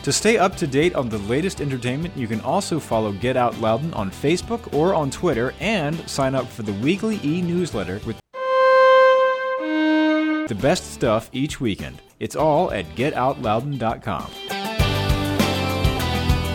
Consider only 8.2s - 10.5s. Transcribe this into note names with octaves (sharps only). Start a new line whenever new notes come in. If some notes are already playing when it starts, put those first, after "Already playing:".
C5
D#4